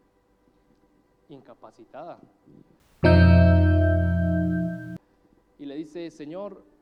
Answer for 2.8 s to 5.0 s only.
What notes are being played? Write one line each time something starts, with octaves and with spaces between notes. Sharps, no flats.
F2 B2 F3 D#4 E5 G6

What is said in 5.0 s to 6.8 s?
y le dice, Señor,